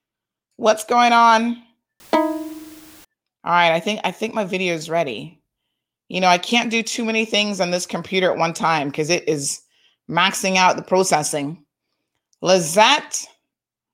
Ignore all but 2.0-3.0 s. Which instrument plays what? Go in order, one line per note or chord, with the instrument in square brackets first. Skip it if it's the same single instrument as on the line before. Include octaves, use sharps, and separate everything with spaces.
[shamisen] D#4 E4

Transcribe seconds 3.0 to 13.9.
All right, I think I think my video is ready. You know, I can't do too many things on this computer at one time because it is maxing out the processing. Lizette,